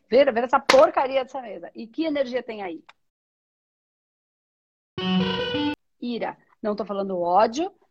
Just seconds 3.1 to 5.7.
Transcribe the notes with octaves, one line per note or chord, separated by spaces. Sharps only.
F#3 F#4
A#4 B4
B4
D4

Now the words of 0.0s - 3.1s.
Vira, vira essa porcaria dessa mesa. E que energia tem aí?